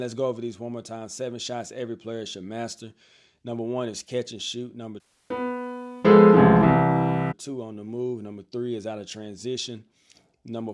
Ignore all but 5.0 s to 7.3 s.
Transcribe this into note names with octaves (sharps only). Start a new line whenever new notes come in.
B3
F3 G#3 B3 G#4 A4 C5
A1 C3 F3 G#3
C2 E3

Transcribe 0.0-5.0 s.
let's go over these one more time. Seven shots every player should master. Number one is catch and shoot. Number